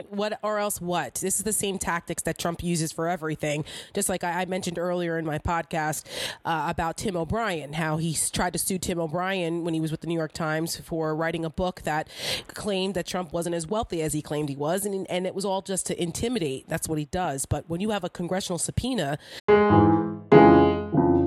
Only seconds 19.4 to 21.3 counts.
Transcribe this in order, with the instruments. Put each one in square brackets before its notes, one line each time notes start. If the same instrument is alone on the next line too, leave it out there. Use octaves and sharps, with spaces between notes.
[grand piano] G#3
G#2 E3
F2 C#3 E3 G#3
F2 C#3 E3